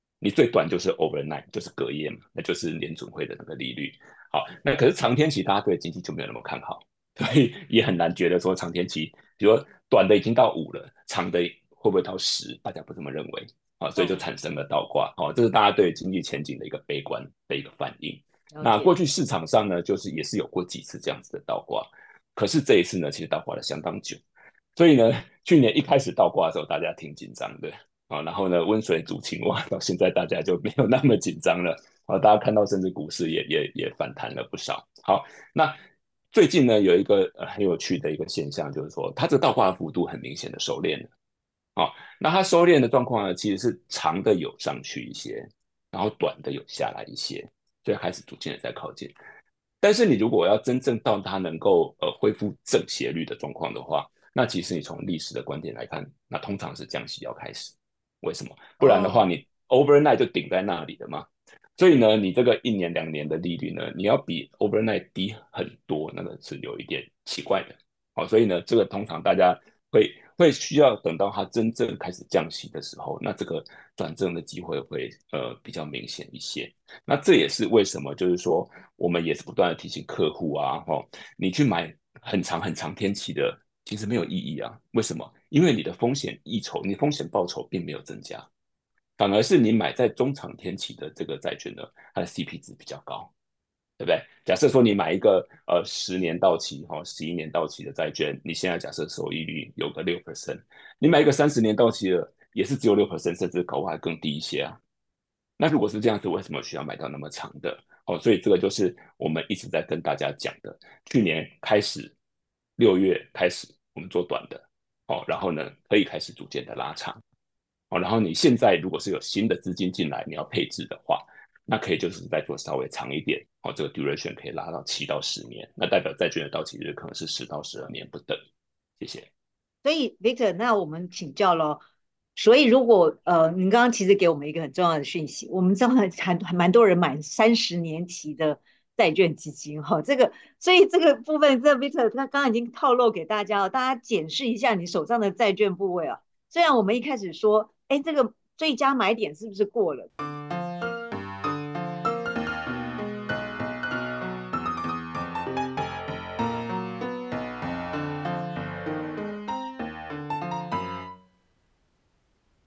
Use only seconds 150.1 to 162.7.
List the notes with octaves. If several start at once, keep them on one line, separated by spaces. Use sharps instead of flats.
D3 D6
F3
A#3 F6
G2
D3 D#6
F3
A#3 E6
F6
D#2
F6
B2
G#3
B1 F#6
B1
F#6
B2 F6
F#3
E2 E6
D#6
D6
E2
D#6
F2 D6
A5
C3
G#5
F1 G#5
F1
A#2 A#5
F#3
B3
B1
F2
D3
F3
G1
D#3
G#3
C4 A#5
D#2
D3
A5
F3
A#5
F#2 B5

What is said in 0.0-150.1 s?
你最短就是 overnight，就是隔夜嘛，那就是联准会的那个利率。好，那可是长天期，大家对经济就没有那么看好，所以也很难觉得说长天期，比如说短的已经到五了，长的会不会到十？大家不这么认为啊，所以就产生了倒挂。哦，这是大家对经济前景的一个悲观的一个反应。那过去市场上呢，就是也是有过几次这样子的倒挂，可是这一次呢，其实倒挂了相当久，所以呢，去年一开始倒挂的时候，大家挺紧张的。啊，然后呢，温水煮青蛙，到现在大家就没有那么紧张了。啊，大家看到甚至股市也也也反弹了不少。好，那最近呢，有一个呃很有趣的一个现象，就是说它这倒挂幅度很明显的收敛了。好，那它收敛的状况呢，其实是长的有上去一些，然后短的有下来一些，所以开始逐渐的在靠近。但是你如果要真正到它能够呃恢复正斜率的状况的话，那其实你从历史的观点来看，那通常是降息要开始。为什么？不然的话，你 overnight 就顶在那里的嘛。所以呢，你这个一年两年的利率呢，你要比 overnight 低很多，那个是有一点奇怪的。好，所以呢，这个通常大家会会需要等到它真正开始降息的时候，那这个转正的机会会呃比较明显一些。那这也是为什么，就是说我们也是不断的提醒客户啊，哈，你去买很长很长天期的。其实没有意义啊，为什么？因为你的风险溢酬，你风险报酬并没有增加，反而是你买在中长天期的这个债券呢，它的 CP 值比较高，对不对？假设说你买一个呃十年到期哈，十一年到期的债券，你现在假设收益率有个六 percent，你买一个三十年到期的，也是只有六 percent，甚至搞不好还更低一些啊。那如果是这样子，为什么需要买到那么长的？哦，所以这个就是我们一直在跟大家讲的，去年开始六月开始。我们做短的，哦，然后呢，可以开始逐渐的拉长，哦，然后你现在如果是有新的资金进来，你要配置的话，那可以就是再做稍微长一点，哦，这个 duration 可以拉到七到十年，那代表债券的到期日可能是十到十二年不等。谢谢。所以 Victor，那我们请教喽。所以如果呃，您刚刚其实给我们一个很重要的讯息，我们知道还还蛮多人买三十年期的 债券基金 哈，这个所以这个部分，这 Victor 他刚刚已经透露给大家了，大家检视一下你手上的债券部位啊。虽然我们一开始说，哎，这个最佳买点是不是过了？